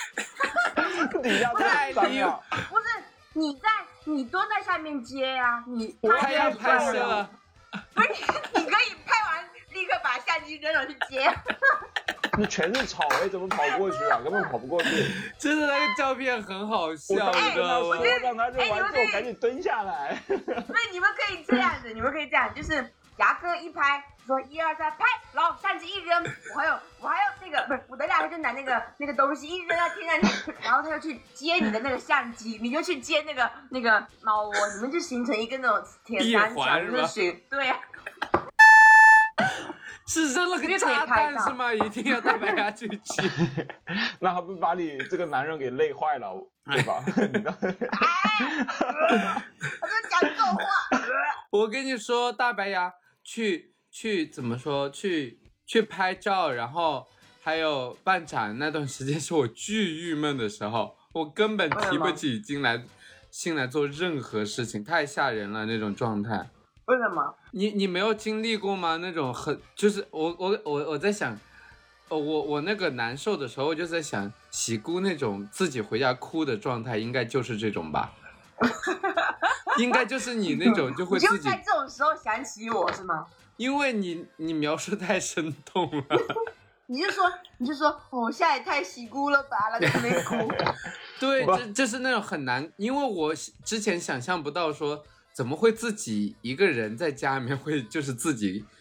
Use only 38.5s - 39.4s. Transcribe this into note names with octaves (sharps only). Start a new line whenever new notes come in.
A5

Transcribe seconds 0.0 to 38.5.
底下太脏了！不是你在你蹲在下面接呀、你我他要拍摄摄，不是你你可以拍完立刻把相机扔了去接。那全是草哎，怎么跑过去啊？根本跑不过去。真的那个照片很好我笑，你知道吗说？让他扔完之后赶紧蹲下来。所以你们可以这样子，你们可以这样，就是牙哥一拍，说一二三拍，然后相机一扔，我还有我还有那个不是我的俩他就拿那个那个东西一扔到天上去，然后他就去接你的那个相机，你就去接那个那个猫窝，你们就形成一个那种铁三闭角，就是对呀、